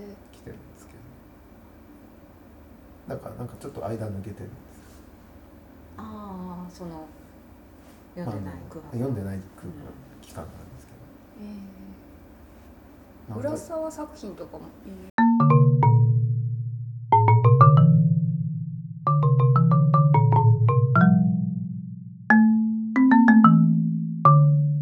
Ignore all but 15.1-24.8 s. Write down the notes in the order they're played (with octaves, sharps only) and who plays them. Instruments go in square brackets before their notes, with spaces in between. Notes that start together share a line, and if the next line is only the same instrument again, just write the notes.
[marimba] A#3
D3
C3
A#2
A2
A#2
C3
D3
E3
D3
C3
C3
E3
D3
D3
A#2
A#2
A2
C3
F3
G3
A3
C4
A#3
A3
E3
D3